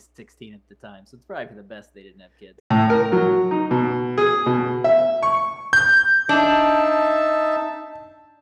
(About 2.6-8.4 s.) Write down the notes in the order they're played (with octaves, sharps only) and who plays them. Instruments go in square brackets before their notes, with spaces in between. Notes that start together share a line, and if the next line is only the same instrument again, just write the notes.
[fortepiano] A2
A#4
F#3
D#4
B2
G#4
B2
E5
C#6
[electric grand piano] G6
[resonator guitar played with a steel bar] D4 [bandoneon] D#4 E5 A5